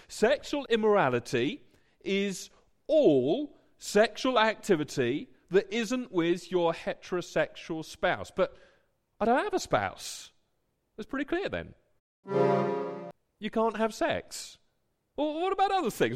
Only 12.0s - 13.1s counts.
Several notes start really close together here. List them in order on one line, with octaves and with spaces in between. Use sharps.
G3 C#3 F3